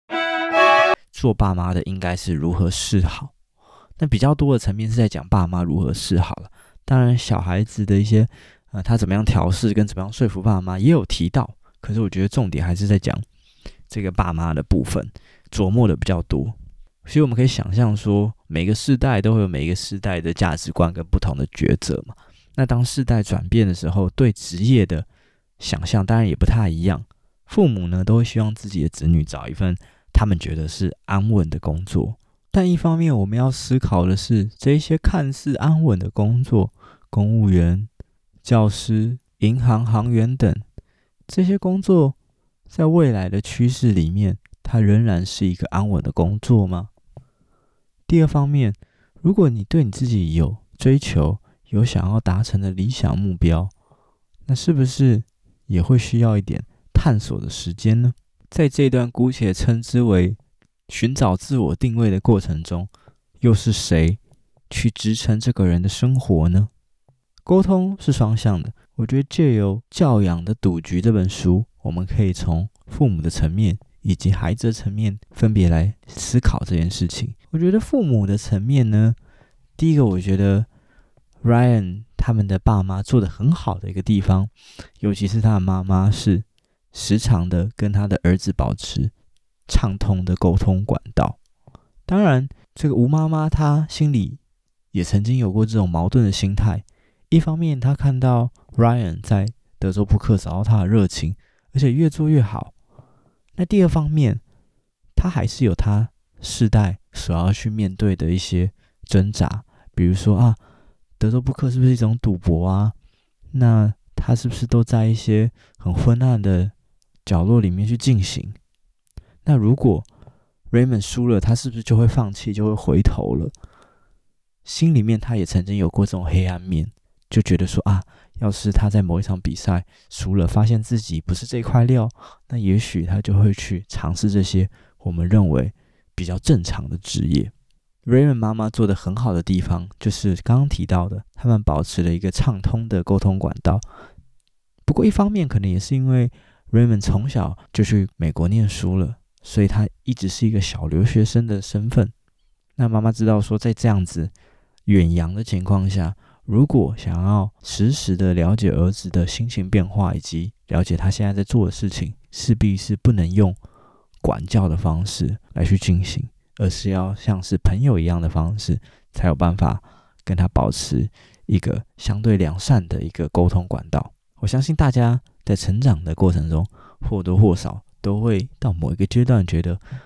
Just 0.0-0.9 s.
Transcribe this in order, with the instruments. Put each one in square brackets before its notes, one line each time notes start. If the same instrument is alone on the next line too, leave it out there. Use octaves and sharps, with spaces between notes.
[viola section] E4 F#5
[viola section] F#4 D5 G#5 [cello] E5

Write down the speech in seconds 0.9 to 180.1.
做爸妈的应该是如何是好。那比较多的层面是在讲爸妈如何是好了。当然，小孩子的一些呃，他怎么样调试跟怎么样说服爸妈也有提到。可是我觉得重点还是在讲这个爸妈的部分，琢磨的比较多。所以我们可以想象说，每个世代都会有每一个世代的价值观跟不同的抉择嘛。那当世代转变的时候，对职业的想象当然也不太一样。父母呢，都会希望自己的子女找一份他们觉得是安稳的工作。但一方面，我们要思考的是，这些看似安稳的工作，公务员、教师、银行行员等。这些工作在未来的趋势里面，它仍然是一个安稳的工作吗？第二方面，如果你对你自己有追求、有想要达成的理想目标，那是不是也会需要一点探索的时间呢？在这段姑且称之为寻找自我定位的过程中，又是谁去支撑这个人的生活呢？沟通是双向的。我觉得借由《教养的赌局》这本书，我们可以从父母的层面以及孩子的层面分别来思考这件事情。我觉得父母的层面呢，第一个，我觉得 Ryan 他们的爸妈做得很好的一个地方，尤其是他的妈妈是时常的跟他的儿子保持畅通的沟通管道。当然，这个吴妈妈她心里也曾经有过这种矛盾的心态。一方面，他看到 Ryan 在 德州扑克找到他的热情，而且越做越好。那第二方面，他还是有他世代所要去面对的一些挣扎，比如说啊，德州扑克是不是一种赌博啊？那他是不是都在一些很昏暗的角落里面去进行？那如果 Raymond 输了，他是不是就会放弃，就会回头了？心里面他也曾经有过这种黑暗面，就觉得说啊，要是他在某一场比赛输了，发现自己不是这块料，那也许他就会去尝试这些我们认为比较正常的职业。Raymond 妈妈做的很好的地方，就是刚刚提到的，他们保持了一个畅通的沟通管道。不过一方面可能也是因为 Raymond 从小就去美国念书了，所以他一直是一个小留学生的身份。那妈妈知道说，在这样子远洋的情况下，如果想要实时的了解儿子的心情变化，以及了解他现在在做的事情，势必是不能用管教的方式来去进行，而是要像是朋友一样的方式，才有办法跟他保持一个相对良善的一个沟通管道。我相信大家在成长的过程中，或多或少都会到某一个阶段，觉得